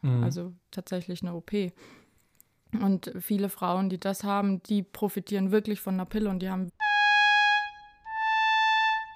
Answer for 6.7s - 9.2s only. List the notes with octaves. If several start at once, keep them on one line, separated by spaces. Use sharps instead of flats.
G#5
A5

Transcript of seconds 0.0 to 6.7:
Mhm. Also tatsächlich eine OP. Und viele Frauen, die das haben, die profitieren wirklich von einer Pille und die haben